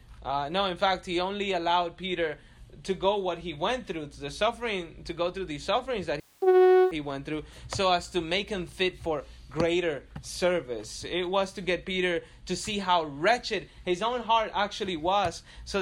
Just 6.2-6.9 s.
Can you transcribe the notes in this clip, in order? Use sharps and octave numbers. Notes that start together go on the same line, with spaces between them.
F#4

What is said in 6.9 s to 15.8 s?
he went through, so as to make him fit for greater service. It was to get Peter to see how wretched his own heart actually was, so